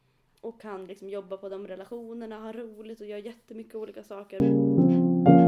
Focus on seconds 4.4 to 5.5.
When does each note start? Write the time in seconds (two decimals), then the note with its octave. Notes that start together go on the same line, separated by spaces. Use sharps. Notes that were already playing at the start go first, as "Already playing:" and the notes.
Already playing: C#3 G3 A#3
4.77 F3 C4
5.26 F3 A#3 C#4 F5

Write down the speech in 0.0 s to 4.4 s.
Och kan liksom jobba på de relationerna, ha roligt och göra jättemycket olika saker.